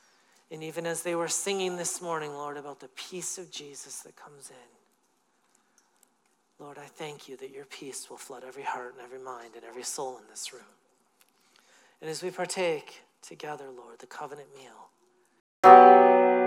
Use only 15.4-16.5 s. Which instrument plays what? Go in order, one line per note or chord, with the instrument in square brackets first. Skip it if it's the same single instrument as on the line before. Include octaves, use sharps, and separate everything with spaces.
[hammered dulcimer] F#3 B3 G4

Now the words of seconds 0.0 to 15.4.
And even as they were singing this morning, Lord, about the peace of Jesus that comes in, Lord, I thank you that your peace will flood every heart and every mind and every soul in this room. And as we partake together, Lord, the covenant meal,